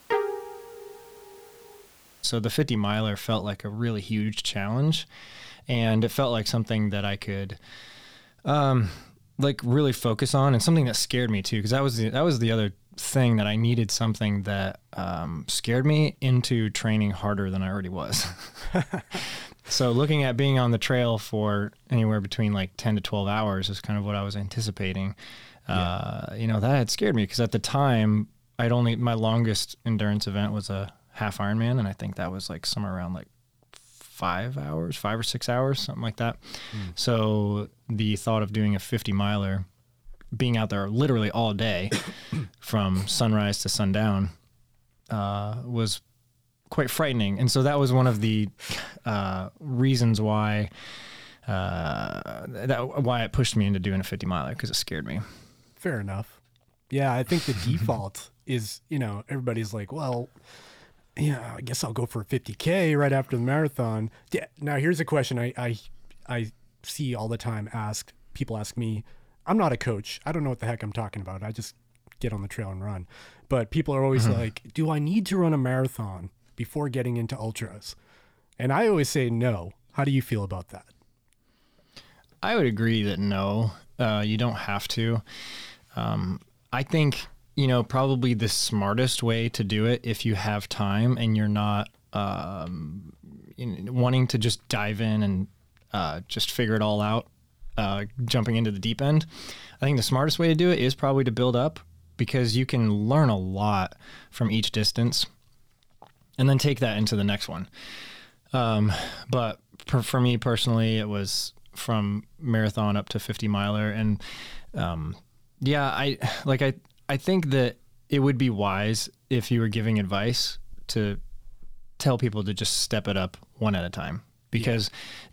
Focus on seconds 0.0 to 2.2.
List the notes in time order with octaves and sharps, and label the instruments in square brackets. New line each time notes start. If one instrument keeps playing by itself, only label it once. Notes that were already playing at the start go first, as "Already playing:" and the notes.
[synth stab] G4 G#4 A#4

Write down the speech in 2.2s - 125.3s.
So the 50 miler felt like a really huge challenge. And it felt like something that I could, um, like really focus on and something that scared me too. Because that was the, that was the other thing that I needed something that um, scared me into training harder than I already was. So looking at being on the trail for anywhere between like 10 to 12 hours is kind of what I was anticipating. Uh, you know, that had scared me because at the time I'd only, my longest endurance event was a half Ironman. And I think that was like somewhere around like five hours, five or six hours, something like that. So the thought of doing a 50 miler, being out there literally all day from sunrise to sundown, uh, was quite frightening. And so that was one of the uh, reasons why uh, that why it pushed me into doing a 50 miler because it scared me. Fair enough. Yeah, I think the default is, you know, everybody's like, well, yeah, I guess I'll go for a 50k right after the marathon. Yeah. Now here's a question I I I see all the time asked. People ask me, I'm not a coach. I don't know what the heck I'm talking about. I just get on the trail and run. But people are always like, do I need to run a marathon before getting into ultras? And I always say no. How do you feel about that? I would agree that no, uh, you don't have to. Um, I think you know probably the smartest way to do it if you have time and you're not um, in, wanting to just dive in and uh, just figure it all out, uh, jumping into the deep end. I think the smartest way to do it is probably to build up because you can learn a lot from each distance and then take that into the next one. Um, but for, for me personally, it was from marathon up to 50 miler. And um, yeah, I like, I, I think that it would be wise if you were giving advice to tell people to just step it up one at a time. Because yeah.